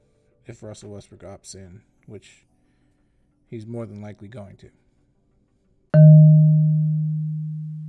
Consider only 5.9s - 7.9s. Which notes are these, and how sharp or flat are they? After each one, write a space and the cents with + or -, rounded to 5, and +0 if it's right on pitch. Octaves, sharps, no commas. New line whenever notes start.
D#3 -15